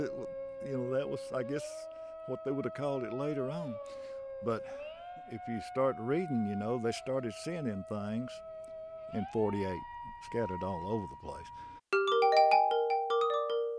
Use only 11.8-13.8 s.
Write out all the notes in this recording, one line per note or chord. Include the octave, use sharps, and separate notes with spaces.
G4 F6
D6
A#4
G5
D#5 G5
G5 G#5
A#4
G5
A#4 D6
D#6
D5 D6
A#4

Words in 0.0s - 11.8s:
it, you know, that was, I guess, what they would have called it later on. But if you start reading, you know, they started seeing them things in 48, scattered all over the place.